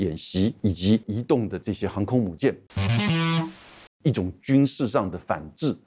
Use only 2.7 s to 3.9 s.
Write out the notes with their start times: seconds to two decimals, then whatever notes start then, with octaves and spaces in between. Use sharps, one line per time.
2.78 G2
2.88 A#2
2.98 G#3
3.09 E3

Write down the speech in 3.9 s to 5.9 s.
一种军事上的反制。